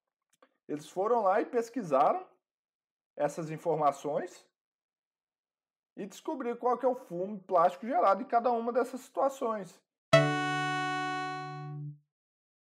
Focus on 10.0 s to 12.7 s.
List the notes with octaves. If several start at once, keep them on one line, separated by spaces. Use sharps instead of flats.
D3 F#4 E5